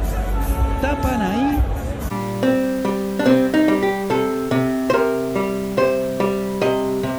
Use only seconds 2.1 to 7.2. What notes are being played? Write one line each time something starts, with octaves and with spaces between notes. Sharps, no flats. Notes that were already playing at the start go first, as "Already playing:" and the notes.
Already playing: A#2 G3 D4
C4
G3
D4
C3 C4
D#4
G3
G4
C3 A4
C3
C5
C3 A#4
G3
C3 C5
G3
C3 D#5
C3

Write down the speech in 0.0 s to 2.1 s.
Tapan ahí.